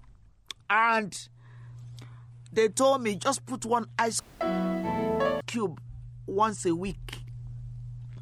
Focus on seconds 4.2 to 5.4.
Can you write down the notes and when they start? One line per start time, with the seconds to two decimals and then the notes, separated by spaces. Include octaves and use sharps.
4.41 F#3 B3 E4 F#4 E5
4.83 E2 B2 A3 E4 A4
5.20 C#5
5.25 D5